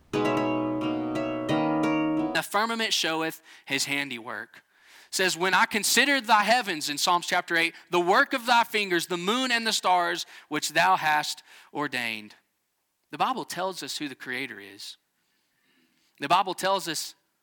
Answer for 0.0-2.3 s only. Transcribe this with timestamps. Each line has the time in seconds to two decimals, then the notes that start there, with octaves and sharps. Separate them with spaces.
0.13 B2 G#3 D#4 G#4 B4
0.25 C#5 E5
0.37 C#5 E5
0.81 B2 A#3 D#4
1.15 C#5 E5
1.49 D#3 A#3 C#4 B4 D#5
1.83 A#4 C#5
2.17 B3 E4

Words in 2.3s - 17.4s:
the firmament showeth his handiwork. Says, When I considered thy heavens, in Psalms chapter 8, the work of thy fingers, the moon and the stars, which thou hast ordained. The Bible tells us who the Creator is. The Bible tells us